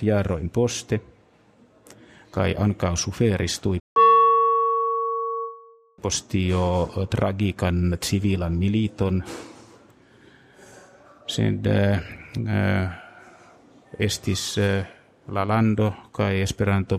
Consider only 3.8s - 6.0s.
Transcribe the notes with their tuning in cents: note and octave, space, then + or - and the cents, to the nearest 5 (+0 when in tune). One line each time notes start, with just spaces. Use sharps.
A#4 -25 C#6 +15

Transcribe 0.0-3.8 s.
jaroin poste, kai ancau suferistui